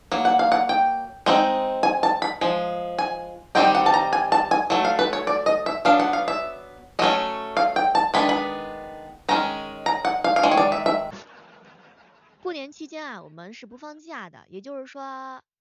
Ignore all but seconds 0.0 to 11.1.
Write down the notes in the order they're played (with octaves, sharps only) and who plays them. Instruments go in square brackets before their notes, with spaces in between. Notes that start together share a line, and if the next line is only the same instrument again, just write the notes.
[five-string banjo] F#3 A#3
F#5
F5
F#5
G5
G#3 C4 D#4
G#5
A5
B5
F3 G#3
G#5
D#3 G3 C4 D#4 G5
F#5
A5
A#5
G#5
A5
G#5
F#3 A3
F5
B4
C#5
D5
D#5
E5
F#3 B3 D4 F5
F#5
F5
E5
F#3 A3 C#4 D#5
F5
G5
A5
D#3 G#3 B3 D4 B5
B5
D#3 G#3 C#4 A#5
A#5
F#5
F5
F5
D#3 G#3
C#5
D5
E5
E5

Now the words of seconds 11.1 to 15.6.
过年期间啊，我们是不放假的，也就是说，